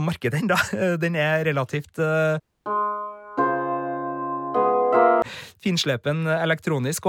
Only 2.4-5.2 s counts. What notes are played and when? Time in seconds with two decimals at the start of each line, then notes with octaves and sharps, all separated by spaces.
2.66 G#3
3.37 C#3 F4 C5
4.54 G#3 B3 G#4
4.92 A#3 F4 G#4 E5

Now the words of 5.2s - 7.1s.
finslepen elektronisk